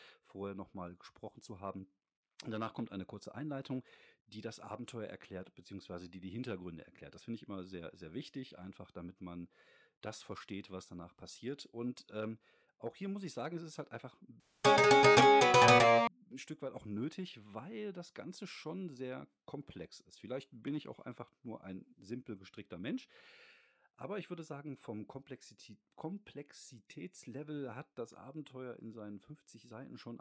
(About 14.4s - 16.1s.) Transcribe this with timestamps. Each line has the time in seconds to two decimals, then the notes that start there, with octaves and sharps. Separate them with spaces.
14.65 G#3 C#4
14.78 D#4
14.84 G#3
14.91 C#4
15.03 G#3 D#4
15.17 A#3 C#4
15.22 G#3
15.41 F#3 B3
15.54 B3
15.62 A#2
15.68 B3
15.80 A#2 A#3